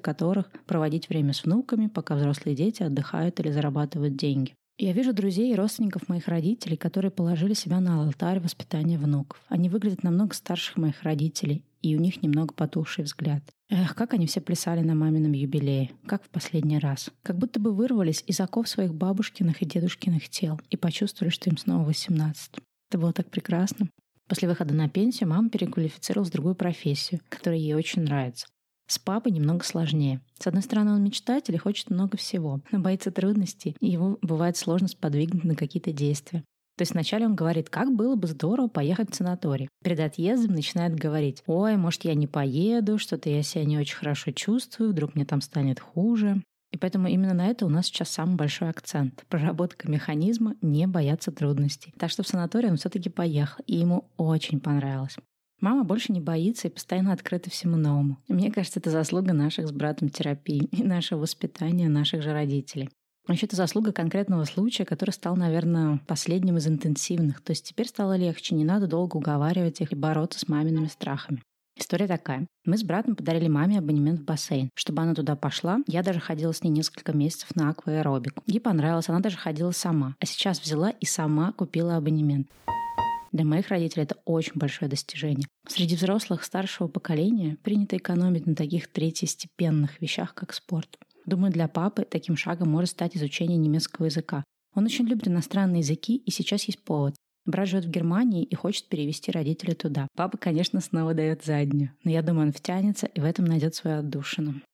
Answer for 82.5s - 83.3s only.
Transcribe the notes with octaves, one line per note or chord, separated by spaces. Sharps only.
A#5
A#5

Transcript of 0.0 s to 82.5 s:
которых— проводить время с внуками, пока взрослые дети отдыхают или зарабатывают деньги. Я вижу друзей и родственников моих родителей, которые положили себя на алтарь воспитания внуков. Они выглядят намного старше моих родителей, и у них немного потухший взгляд. Эх, как они все плясали на мамином юбилее, как в последний раз. Как будто бы вырвались из оков своих бабушкиных и дедушкиных тел и почувствовали, что им снова 18. Это было так прекрасно. После выхода на пенсию мама переквалифицировалась в другую профессию, которая ей очень нравится. С папой немного сложнее. С одной стороны, он мечтатель и хочет много всего, но боится трудностей, и его бывает сложно сподвигнуть на какие-то действия. То есть вначале он говорит, как было бы здорово поехать в санаторий. Перед отъездом начинает говорить, ой, может, я не поеду, что-то я себя не очень хорошо чувствую, вдруг мне там станет хуже. И поэтому именно на это у нас сейчас самый большой акцент. Проработка механизма не бояться трудностей. Так что в санаторий он все-таки поехал, и ему очень понравилось. Мама больше не боится и постоянно открыта всему новому. Мне кажется, это заслуга наших с братом терапии и нашего воспитания наших же родителей. Вообще, это заслуга конкретного случая, который стал, наверное, последним из интенсивных. То есть теперь стало легче, не надо долго уговаривать их и бороться с мамиными страхами. История такая. Мы с братом подарили маме абонемент в бассейн. Чтобы она туда пошла, я даже ходила с ней несколько месяцев на акваэробику. Ей понравилось, она даже ходила сама. А сейчас взяла и сама купила абонемент.